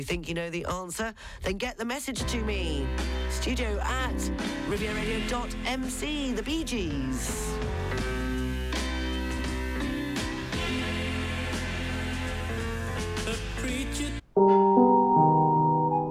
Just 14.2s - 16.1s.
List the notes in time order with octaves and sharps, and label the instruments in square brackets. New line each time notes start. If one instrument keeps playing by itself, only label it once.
[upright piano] G3 [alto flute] A#5
[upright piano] B3
D#3
D#3
[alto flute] G#5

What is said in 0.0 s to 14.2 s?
think you know the answer, then get the message to me. Studio at rivieradio.mc, the Bee Gees. Preacher